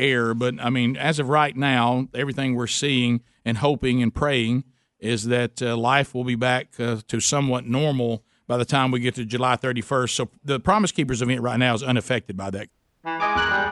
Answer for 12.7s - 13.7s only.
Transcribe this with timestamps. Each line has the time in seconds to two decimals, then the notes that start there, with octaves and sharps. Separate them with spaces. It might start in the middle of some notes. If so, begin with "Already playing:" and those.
13.05 E3
13.20 G#3 D#5 G#5 D6
13.36 E2 G#3 A#4 F#6
13.50 G3